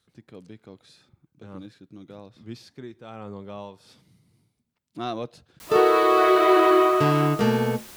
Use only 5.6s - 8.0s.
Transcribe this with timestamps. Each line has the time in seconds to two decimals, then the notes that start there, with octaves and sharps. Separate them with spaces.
5.72 E4 F#4 A4 A#4 D#5
7.00 D3
7.39 B2 A3 A#3